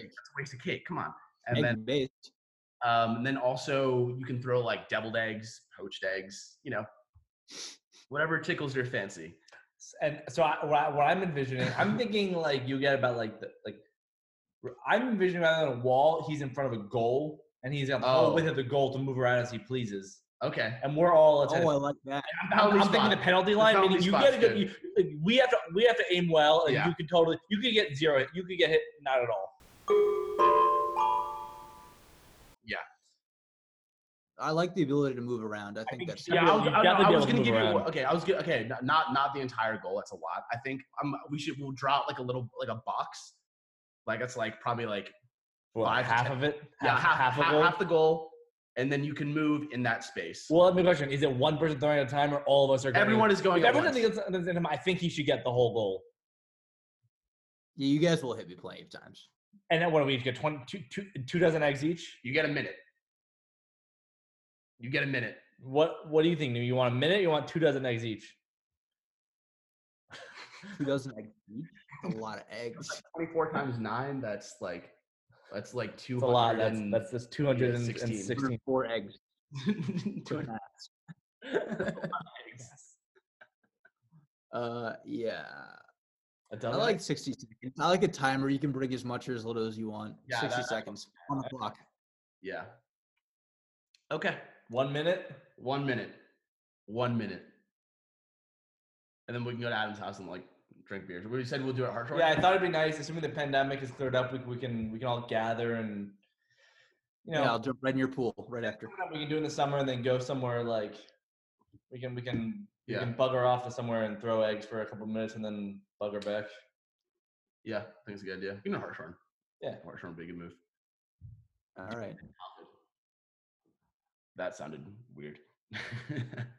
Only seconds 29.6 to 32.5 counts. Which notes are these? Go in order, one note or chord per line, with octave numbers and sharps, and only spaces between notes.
F#4 G#4 D6
F4 A4 B4 D5 B5 C6
A5 B5 D6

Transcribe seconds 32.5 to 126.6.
Yeah. I like the ability to move around. I think think- that's Yeah, Yeah, I was, you I, definitely I was to gonna move give you okay. I was good. Okay, not not the entire goal. That's a lot. I think um we should we'll draw out like a little like a box, like it's like probably like Well, Five half of it. yeah half half, half, a half the goal, and then you can move in that space. well, let me question: Is it one person throwing at a time, or all of us are? Going Everyone is going. If everyone once. thinks it's- it's him, I think he should get the whole goal. yeah, you guys will hit me plenty of times. And then what do we each get? 20, two, two, two dozen eggs each. You get a minute. You get a minute. What What do you think? Do you want a minute? You want two dozen eggs each? Who doesn't like eat? That's a lot of eggs. Twenty four times nine. That's like that's like two It's a lot. That's that's just two hundred and 16. Four eggs. Two and a half. Uh, yeah. I like 60 seconds. I like a timer. You can bring as much or as little as you want. Yeah, 60 that- seconds on the clock. yeah. Okay. one minute. One minute. One minute. And then we can go to Adam's house and like drink beers. We said we'll do it at Hartshorn. Yeah, I thought it'd be nice. Assuming the pandemic is cleared up, we, we can we can all gather and you know yeah, I'll jump right in your pool right after. we can do in the summer and then go somewhere like we can we can we Yeah. can bugger off to somewhere and throw eggs for a couple minutes and then bugger back. Yeah, I think it's a good idea. You know Hartshorn. Yeah. Hartshorn would be a good move. All right. That sounded weird.